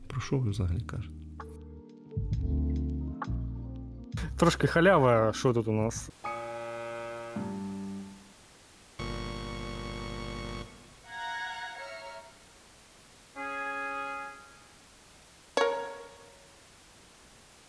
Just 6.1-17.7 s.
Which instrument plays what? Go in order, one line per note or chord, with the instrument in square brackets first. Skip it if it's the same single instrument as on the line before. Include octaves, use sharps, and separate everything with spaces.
[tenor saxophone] A#2 [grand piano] G#5 D#6 C#7
[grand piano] G2
[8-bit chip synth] G1 A#2 C#6
[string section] F5 F#5 A#5 F#6 G#6 A#6
C#5 E5 A#5 F6 C#7
[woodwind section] C#4 G#4
[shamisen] A#4 C#5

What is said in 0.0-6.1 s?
Про що ви взагалі кажете? Трошки халява, що тут у нас?